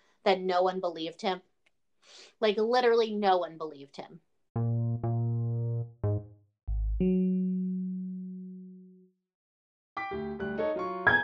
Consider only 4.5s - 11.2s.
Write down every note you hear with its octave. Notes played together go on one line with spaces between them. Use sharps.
A#2
A#2
G#2
G#1
F#3
G5 D6 B6
D2 G4
D2 G3 F#6
D#4 A4 C#5
F#3 F4 C#6
G#5 A#5 G6 G#6